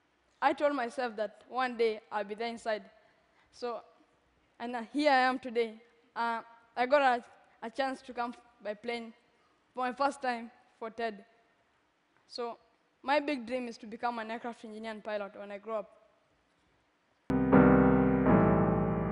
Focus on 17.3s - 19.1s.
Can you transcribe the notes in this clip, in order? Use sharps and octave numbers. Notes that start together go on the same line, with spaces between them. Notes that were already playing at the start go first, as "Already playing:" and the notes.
Already playing: C2 C3 D#3 G3 B3
C2 C3 D#3 G3 B3
B1 A2 E3 G3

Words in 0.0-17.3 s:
I told myself that one day I'll be there inside. So, and uh, here I am today. Uh, I got a, a chance to come by plane for my first time for TED. So, my big dream is to become an aircraft engineer and pilot when I grow up.